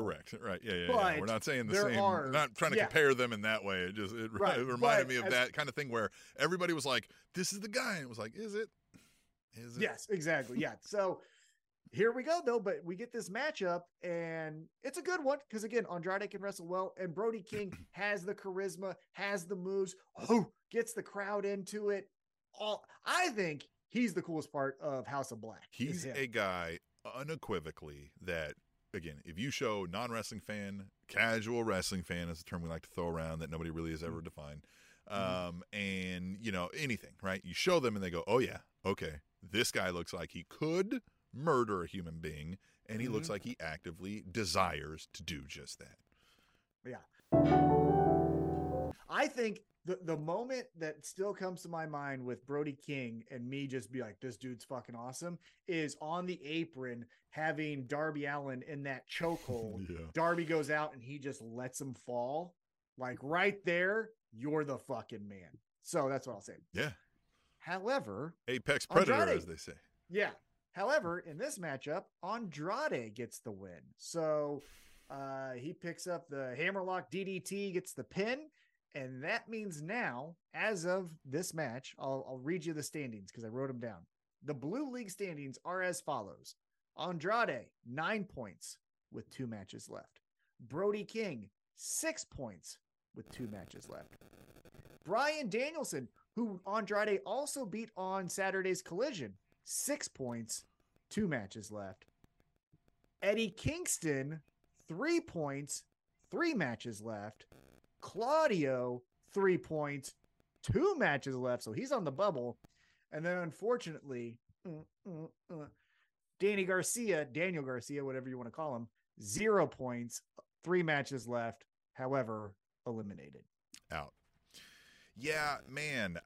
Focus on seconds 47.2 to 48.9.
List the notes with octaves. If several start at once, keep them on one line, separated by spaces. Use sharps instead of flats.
E1 E2 D3 E4 E5
F#4 F#5
A4 A5
G4 G5
F#5
E4 E5
C5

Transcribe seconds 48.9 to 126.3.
I think the, the moment that still comes to my mind with Brody King and me just be like, this dude's fucking awesome is on the apron having Darby Allin in that chokehold. Yeah. Darby goes out and he just lets him fall. Like right there, you're the fucking man. So that's what I'll say. Yeah. However, Apex predator Andrade. as they say. yeah. However, in this matchup, Andrade gets the win. So uh, he picks up the hammerlock DDT, gets the pin. And that means now, as of this match, I'll, I'll read you the standings because I wrote them down. The Blue League standings are as follows Andrade, nine points with two matches left. Brody King, six points with two matches left. Bryan Danielson, who Andrade also beat on Saturday's collision, six points, two matches left. Eddie Kingston, three points, three matches left. Claudio, three points, two matches left. So he's on the bubble. And then unfortunately, mm, mm, mm, Danny Garcia, Daniel Garcia, whatever you want to call him, zero points, three matches left. However, eliminated. Out. Yeah, man.